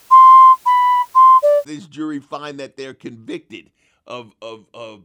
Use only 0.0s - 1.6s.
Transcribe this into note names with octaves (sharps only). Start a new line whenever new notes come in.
C6
B5
C6
D5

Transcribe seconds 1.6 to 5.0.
this jury find that they're convicted of, of, of